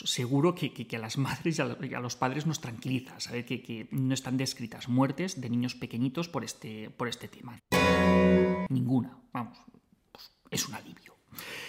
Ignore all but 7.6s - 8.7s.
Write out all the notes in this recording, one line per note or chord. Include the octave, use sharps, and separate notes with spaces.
F2 F#3 B4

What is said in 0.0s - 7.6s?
Seguro que, a las madres y a, los padres nos tranquiliza saber que, no están descritas muertes de niños pequeñitos por este, por este tema.